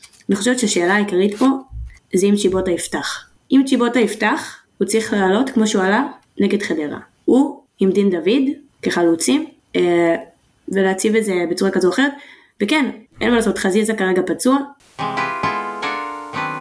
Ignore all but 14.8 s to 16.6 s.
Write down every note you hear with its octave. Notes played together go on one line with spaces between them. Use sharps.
C3 E3 G3 G#3
E4 F4 G4 B4
G#3 B3 E4 F4 A4
D4 F4 A4 A#4 F#5 G#5
D#3 F#3 B3 C4 D4 B4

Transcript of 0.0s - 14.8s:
אני חושבת שהשאלה העיקרית פה זה אם צ'יבוטה יפתח. אם צ'יבוטה יפתח, הוא צריך לעלות כמו שהוא עלה נגד חדרה. הוא עם דין דוד כחלוצים, ולהציב את זה בצורה כזו או אחרת, וכן, אין מה לעשות, חזיזה כרגע פצוע,